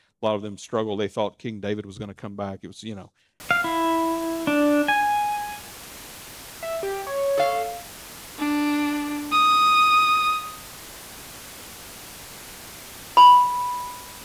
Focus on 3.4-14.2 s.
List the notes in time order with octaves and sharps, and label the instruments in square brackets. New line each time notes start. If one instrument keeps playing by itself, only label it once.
[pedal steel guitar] F5
E4
D4
G#5
[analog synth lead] E5
G4
C#5
[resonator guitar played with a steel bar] A4 F5
[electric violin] D4
D#6
[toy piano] B5